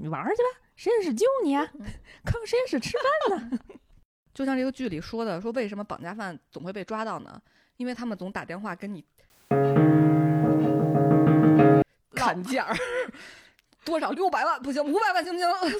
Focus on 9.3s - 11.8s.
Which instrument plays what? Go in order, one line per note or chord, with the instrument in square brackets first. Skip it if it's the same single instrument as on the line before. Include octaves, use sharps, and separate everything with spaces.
[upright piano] C#3
D#3
C#3
D#3
C#3
D#3
C#3
D#3
D#3
D#3
C#3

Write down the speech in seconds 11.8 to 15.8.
砍价儿，多少六百万不行，五百万行不行？